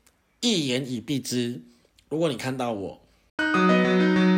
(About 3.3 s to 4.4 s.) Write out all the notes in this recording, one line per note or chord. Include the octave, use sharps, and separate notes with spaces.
D#4 F#6
F#3 D#6
B3 D#5
F#3
D#4
F#3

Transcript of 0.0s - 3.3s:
一言以蔽之，如果你看到我，